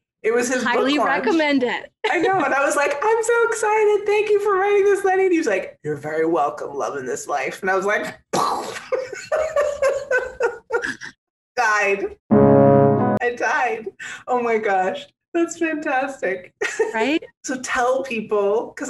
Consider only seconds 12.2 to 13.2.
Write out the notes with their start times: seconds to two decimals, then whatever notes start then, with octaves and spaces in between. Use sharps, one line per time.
12.31 A2 C#3 G#3 D#4
12.97 B2 G#3 B3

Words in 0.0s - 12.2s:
It was his highly recommend it. I know, and I was like, I'm so excited. Thank you for writing this, Lenny. And he was like, You're very welcome, loving this life. And I was like, died.